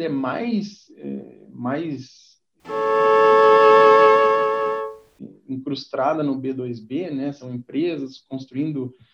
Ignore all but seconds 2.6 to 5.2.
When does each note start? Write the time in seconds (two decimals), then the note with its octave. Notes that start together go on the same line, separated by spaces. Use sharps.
2.70 A4 C#5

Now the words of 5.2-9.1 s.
incrustada no B2B, né? São empresas construindo,